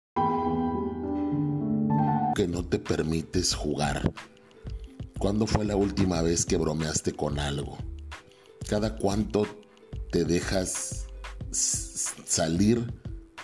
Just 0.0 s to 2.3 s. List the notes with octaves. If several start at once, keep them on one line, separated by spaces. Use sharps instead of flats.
E2 G5 B5
E2
G3
D4
D3
A3
D3 A5
G5
F#5 A5